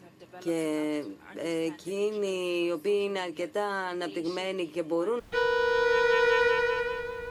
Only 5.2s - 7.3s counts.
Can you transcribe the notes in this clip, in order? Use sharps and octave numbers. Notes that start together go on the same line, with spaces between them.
A#4 B4